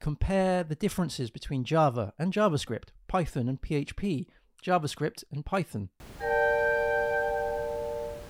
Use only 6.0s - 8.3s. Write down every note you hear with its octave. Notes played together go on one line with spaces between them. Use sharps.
A#4 D5 G5 A5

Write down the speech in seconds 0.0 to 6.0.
Compare the differences between Java and JavaScript, Python and PHP, JavaScript and Python.